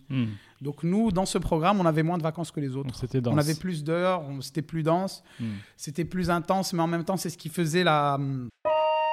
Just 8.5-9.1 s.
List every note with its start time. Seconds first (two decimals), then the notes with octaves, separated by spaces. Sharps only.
8.65 D#5 B5
8.69 A#5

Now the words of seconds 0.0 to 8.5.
Mm. Donc nous, dans ce programme, on avait moins de vacances que les autres. dense. On avait plus d'heures, c'était plus dense, Mm. c'était plus intense, mais en même temps, c'est ce qui faisait la,